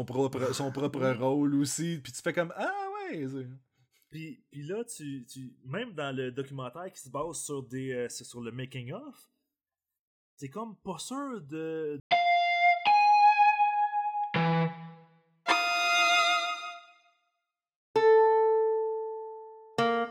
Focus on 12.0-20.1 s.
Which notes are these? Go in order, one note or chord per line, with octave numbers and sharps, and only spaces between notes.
F5
G#5
E3
F5 D#6
A4
A#3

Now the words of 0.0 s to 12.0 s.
propre, son propre rôle aussi. Puis tu fais comme Ah ouais! Puis, puis là, tu, tu, même dans le documentaire qui se base sur, des, euh, sur le making-of, t'es comme pas sûr de,